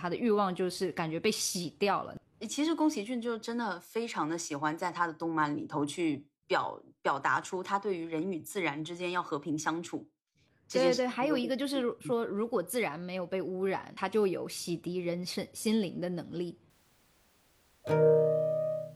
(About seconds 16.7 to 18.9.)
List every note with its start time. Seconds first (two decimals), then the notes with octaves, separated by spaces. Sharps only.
17.87 B2 D#3 A#4 D5 D#5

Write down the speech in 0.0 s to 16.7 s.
他的欲望就是感觉被洗掉了。其实宫崎骏就真的非常的喜欢在他的动漫里头去表表达出他对于人与自然之间要和平相处。对对对，还有一个就是说，如果自然没有被污染，它就有洗涤人身心灵的能力。